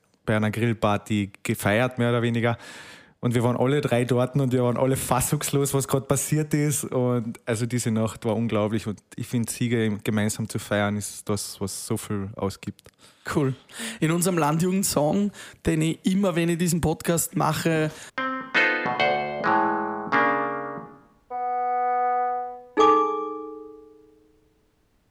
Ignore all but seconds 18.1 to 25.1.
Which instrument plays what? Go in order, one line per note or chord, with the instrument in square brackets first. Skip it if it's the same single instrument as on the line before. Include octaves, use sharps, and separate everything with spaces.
[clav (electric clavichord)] C4
B3 D#4 F4 A4 B4 C5
B2
D2 C5 F#5
A2 E3 G#3
C#3 A#3 D4
[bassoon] B3
[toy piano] D#4 G#4 A4 G#5 D6 D#6